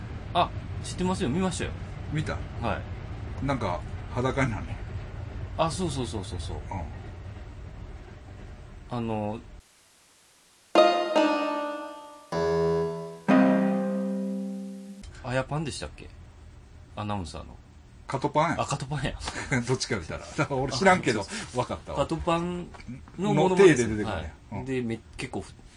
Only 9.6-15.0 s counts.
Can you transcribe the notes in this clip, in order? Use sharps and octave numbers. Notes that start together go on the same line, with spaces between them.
F4 D#5
D4 D#4
E2
G3 C4 D#5